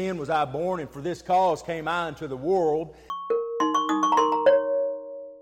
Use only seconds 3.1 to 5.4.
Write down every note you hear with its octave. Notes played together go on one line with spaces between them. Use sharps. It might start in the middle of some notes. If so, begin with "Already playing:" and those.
Already playing: C#6
A#4
D#4 C6
C#6
D#4 D#6
C#6
A#5
A#4 C6
A#5
C#5